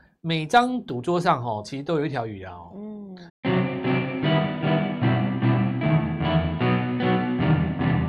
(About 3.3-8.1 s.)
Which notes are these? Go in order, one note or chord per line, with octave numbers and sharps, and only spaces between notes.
C3 F#3 C4
C3 F#3 C4
D#3 G3 B3 E4
D#3 G3 B3 E4
B2 G3 C4 E4
B2 G3 C4 E4
E2 D#3 A3 E4
E2 D#3 A3 E4
B2 F#3 B3
B2 F#3 B3
E2 C3 D#3 G3
E2 C3 G3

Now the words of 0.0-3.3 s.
每张赌桌上哈，其实都有一条鱼啊哦。嗯。